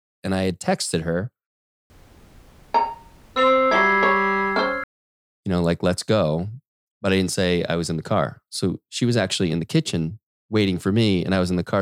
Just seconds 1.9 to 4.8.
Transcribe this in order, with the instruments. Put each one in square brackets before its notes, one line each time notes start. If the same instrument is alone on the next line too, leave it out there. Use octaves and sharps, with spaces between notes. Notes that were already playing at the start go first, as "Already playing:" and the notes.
[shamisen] A#5
[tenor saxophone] C4 [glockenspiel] E6 C7 F7
[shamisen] F#3 E4 [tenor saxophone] G3 [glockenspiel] G#6 C7 G7
[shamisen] C#5
[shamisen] C#4 C5 [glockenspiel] F6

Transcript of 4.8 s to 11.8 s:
you know, like, let's go. But I didn't say I was in the car. So she was actually in the kitchen waiting for me and I was in the car.